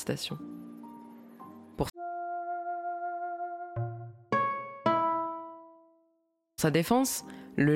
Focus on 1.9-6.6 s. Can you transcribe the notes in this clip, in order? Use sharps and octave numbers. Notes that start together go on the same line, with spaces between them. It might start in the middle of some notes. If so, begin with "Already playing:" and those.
F4
A#2
C#5
E4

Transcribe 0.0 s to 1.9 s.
citation. Pour